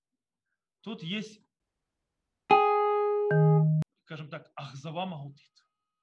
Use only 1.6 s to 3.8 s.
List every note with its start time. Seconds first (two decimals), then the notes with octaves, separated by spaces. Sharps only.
2.51 G#4 G5
3.31 D#3